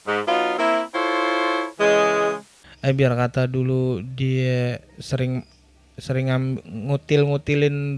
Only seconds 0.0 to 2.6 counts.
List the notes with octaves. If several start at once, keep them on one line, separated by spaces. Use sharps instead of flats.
G#2
F#3 B3 D#4 F4
A#3 C4 E4
E4 F4 A4 C5 C#5
C#3 E3 G#3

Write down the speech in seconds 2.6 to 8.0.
eh biar kata dulu dia sering sering ngutil-ngutilin